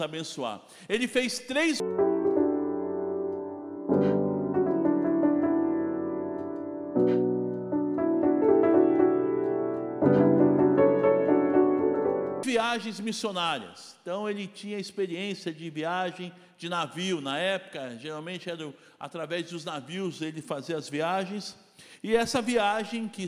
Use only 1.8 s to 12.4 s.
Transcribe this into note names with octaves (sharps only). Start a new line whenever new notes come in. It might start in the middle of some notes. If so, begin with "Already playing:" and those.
Already playing: F#2 F#4 A4
E4 G4
G4
D4 F#4
F#2 D3 G3 B3
F#4
E4
D4
E4
D4
E4
B2 F#3 B3 D4
D4
E4
D4 F#4
A4
E4 G4
E4
D4 F#4
D4 F#4
F#2 C#3 G3 B3 D4
D4
E4
D4 F#4
D4 F#4
A4 C#5
A4 C#5
D4 F#4
D4 F#4
F#4 A4
A4
G4 B4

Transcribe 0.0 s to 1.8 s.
abençoar. Ele fez três